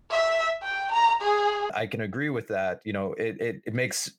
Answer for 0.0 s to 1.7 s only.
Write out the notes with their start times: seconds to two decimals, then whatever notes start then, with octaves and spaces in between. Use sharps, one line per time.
0.11 E5
0.63 G5
0.92 A#5
1.22 G#4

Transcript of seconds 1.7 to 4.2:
i can agree with that you know it it, it makes